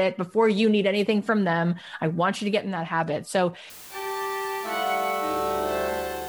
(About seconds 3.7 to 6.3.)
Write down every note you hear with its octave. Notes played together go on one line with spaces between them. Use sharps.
G4 A5
G3 A3 E4 F4 E5 F#5
D2 A2 D#4 F#5
C5 A5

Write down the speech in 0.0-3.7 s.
it before you need anything from them. I want you to get in that habit. So